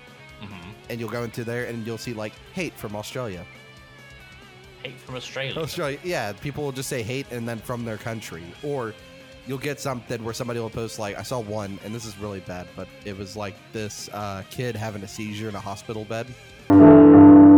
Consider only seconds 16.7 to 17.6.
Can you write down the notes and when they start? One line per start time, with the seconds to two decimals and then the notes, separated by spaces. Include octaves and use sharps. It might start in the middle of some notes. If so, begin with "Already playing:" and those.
Already playing: G2
16.79 E3 A3
17.13 G2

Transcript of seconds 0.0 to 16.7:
hmm And you'll go into there and you'll see like hate from Australia. Hate from Australia. Australia, yeah, people will just say hate and then from their country. Or you'll get something where somebody will post like I saw one and this is really bad, but it was like this uh, kid having a seizure in a hospital bed.